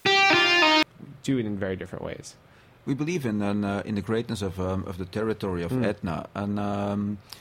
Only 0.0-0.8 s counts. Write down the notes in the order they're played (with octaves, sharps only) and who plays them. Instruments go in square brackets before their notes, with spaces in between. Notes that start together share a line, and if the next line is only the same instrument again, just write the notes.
[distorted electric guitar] G4
D#4
F4
D#4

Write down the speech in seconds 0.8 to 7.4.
do it in very different ways we believe in uh, in the greatness of um, of the territory of mm. Etna, and um,